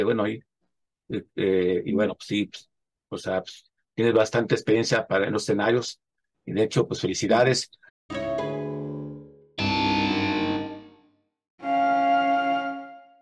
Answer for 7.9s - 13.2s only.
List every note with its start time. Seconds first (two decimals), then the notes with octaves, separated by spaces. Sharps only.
8.10 C#2 D#4 E4 C#5
8.38 D2 G#4 B4
9.59 C2 G2 D#3 A5
10.09 F#2
10.36 F#1
11.63 C#4 F5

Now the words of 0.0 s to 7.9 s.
bueno, y, eh, y bueno, pues sí, pues, o sea, pues, tienes bastante experiencia para en los escenarios, y de hecho, pues felicidades.